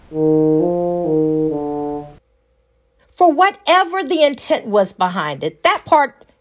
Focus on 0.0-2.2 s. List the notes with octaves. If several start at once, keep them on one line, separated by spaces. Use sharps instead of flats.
D#3
F3
D#3
D3